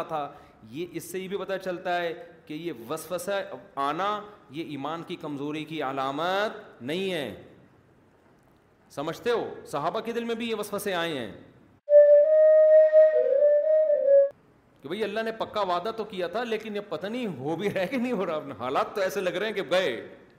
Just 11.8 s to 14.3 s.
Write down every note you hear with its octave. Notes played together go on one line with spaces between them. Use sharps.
D5
D5
D#5
B4
C5
C#5
D5
D#5
D5
C5
C#5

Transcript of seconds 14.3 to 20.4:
کہ بھائی اللہ نے پکا وعدہ تو کیا تھا لیکن یہ پتہ نہیں ہو بھی رہے کہ نہیں ہو رہا حالات تو ایسے لگ رہے ہیں کہ گئے